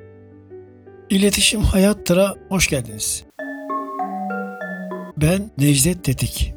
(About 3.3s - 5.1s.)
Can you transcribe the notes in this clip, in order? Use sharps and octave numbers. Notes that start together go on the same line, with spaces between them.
C#4 D#5
G4
G3 F#5
B4
F#3 D#5
F#4